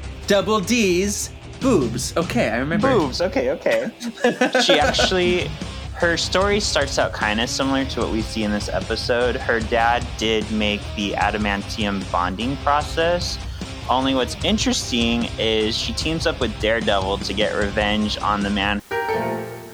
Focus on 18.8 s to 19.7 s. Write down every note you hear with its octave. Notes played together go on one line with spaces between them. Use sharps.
G4 A#4
A4
A#2 F3 A3